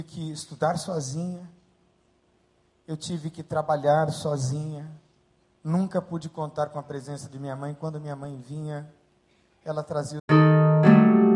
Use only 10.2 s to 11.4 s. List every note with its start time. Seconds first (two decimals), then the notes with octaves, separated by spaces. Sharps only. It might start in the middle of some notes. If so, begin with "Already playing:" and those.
10.29 D#3 D#4 A4
10.83 F#3 G3 A3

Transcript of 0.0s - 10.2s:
que estudar sozinha. Eu tive que trabalhar sozinha. Nunca pude contar com a presença de minha mãe. Quando minha mãe vinha, ela trazia